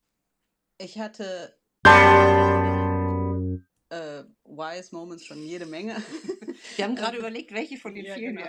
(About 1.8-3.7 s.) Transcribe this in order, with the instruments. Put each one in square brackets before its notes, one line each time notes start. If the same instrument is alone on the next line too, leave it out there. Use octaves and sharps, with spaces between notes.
[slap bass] F#2 [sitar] G3 B3 [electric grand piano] A5 C6 G6